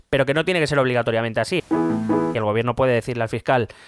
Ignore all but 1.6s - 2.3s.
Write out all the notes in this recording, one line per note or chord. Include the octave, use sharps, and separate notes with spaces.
E3 B3 E4 G#4
A2
E3 B3 E4 G#4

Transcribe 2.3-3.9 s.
El gobierno puede decirle al fiscal,